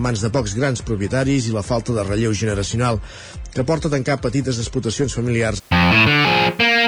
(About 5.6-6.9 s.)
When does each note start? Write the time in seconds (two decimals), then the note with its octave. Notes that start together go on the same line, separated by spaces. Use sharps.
5.72 F2
5.91 A2
6.07 D3
6.25 F3 G#4
6.60 A#3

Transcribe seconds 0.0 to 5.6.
mans de pocs grans propietaris i la falta de relleu generacional, que porta a tancar petites familiars